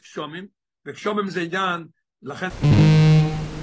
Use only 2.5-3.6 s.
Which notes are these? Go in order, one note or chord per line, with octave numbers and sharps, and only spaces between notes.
D3
G#2
D#3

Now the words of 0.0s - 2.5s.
קשומים, וקשומים זה עניין, לכן